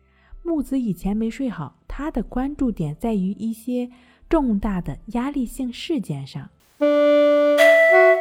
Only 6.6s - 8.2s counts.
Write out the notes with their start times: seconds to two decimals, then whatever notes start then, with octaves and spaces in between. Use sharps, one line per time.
6.82 D4
7.58 E5
7.92 F#4